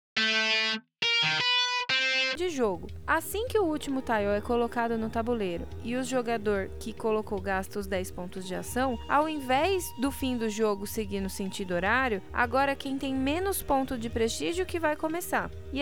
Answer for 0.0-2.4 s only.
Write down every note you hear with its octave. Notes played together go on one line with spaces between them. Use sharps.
A3
A#4
D#3
B4
C4